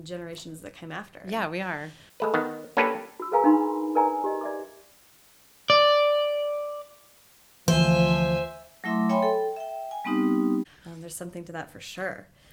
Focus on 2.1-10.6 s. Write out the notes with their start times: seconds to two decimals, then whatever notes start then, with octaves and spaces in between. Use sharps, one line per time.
2.20 G#3 A3 B4
2.34 D#3 B3
2.77 A#3 C#4 D4 G4 A4 B4
3.20 F#4 E6
3.32 G#4 A#4 B4 F5 G#5 A#5
3.44 D4 D#4 F5 B5 C6
3.95 A#4 B4 D5 F5 G#5 A#5
4.24 G4 D#5
4.41 D5 E5 D6
5.70 D5
7.68 D2 E3 F3 C5 E5 G#5
8.84 F#3 A3 E4 E5 C6 D6
9.09 C#5 E5 G5 G#5 B5 C6
9.22 A4 G5
9.56 E5 G5
9.91 G#5
10.05 G3 B3 C4 D#4 G4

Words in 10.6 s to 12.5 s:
um, there's something to that for sure.